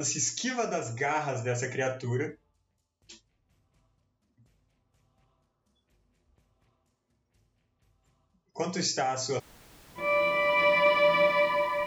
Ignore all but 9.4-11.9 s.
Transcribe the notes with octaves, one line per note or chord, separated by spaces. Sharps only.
D5 B5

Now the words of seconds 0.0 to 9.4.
se esquiva das garras dessa criatura. Quanto está a sua